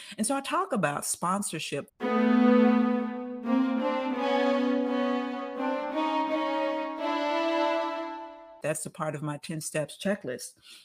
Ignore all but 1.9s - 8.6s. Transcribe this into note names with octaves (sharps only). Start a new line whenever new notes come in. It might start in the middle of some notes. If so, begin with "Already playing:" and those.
A3 B3
A#3 C4
C4 D4
B3 C#4
B3 C#4
C4 D4
C#4 D#4
C#4 D#4
D4 E4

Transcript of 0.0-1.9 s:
And so I talk about sponsorship.